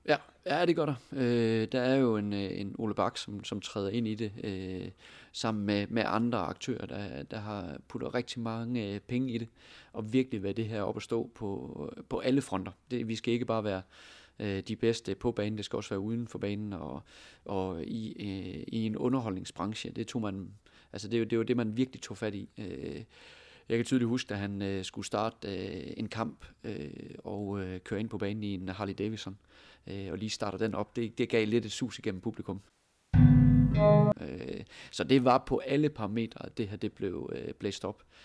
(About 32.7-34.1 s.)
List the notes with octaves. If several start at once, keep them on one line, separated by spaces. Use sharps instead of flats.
G#1 C#3 B3
C3 D#3 G#3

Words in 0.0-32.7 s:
Ja, ja det gør der. Øh, der er jo en, øh, en Ole Bak, som, som træder ind i det, øh, sammen med, med andre aktører, der, der har puttet rigtig mange øh, penge i det, og virkelig været det her op at stå på, på alle fronter. Det, vi skal ikke bare være øh, de bedste på banen, det skal også være uden for banen, og, og i, øh, i en underholdningsbranche, det tog man Altså det er jo det, var det man virkelig tog fat i. Øh, jeg kan tydeligt huske, da han øh, skulle starte øh, en kamp øh, og øh, køre ind på banen i en Harley Davidson, øh, og lige starter den op, det, det gav lidt et sus igennem publikum.